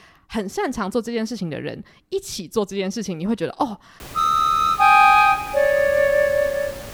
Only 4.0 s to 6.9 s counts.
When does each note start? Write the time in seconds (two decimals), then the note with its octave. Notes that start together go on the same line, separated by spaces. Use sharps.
4.15 D#6 E6
4.79 G5 G#5 D#6
5.55 C#5 D5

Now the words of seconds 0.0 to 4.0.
很擅长做这件事情的人一起做这件事情，你会觉得哦，